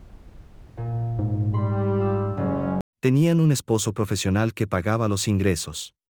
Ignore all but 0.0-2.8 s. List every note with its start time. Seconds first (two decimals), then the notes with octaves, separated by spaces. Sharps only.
0.77 A#2
1.19 G#2
1.54 G3 B5 C6
2.00 F4 E6
2.37 F#1 G#3 C#4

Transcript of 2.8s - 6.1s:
Tenían un esposo profesional que pagaba los ingresos.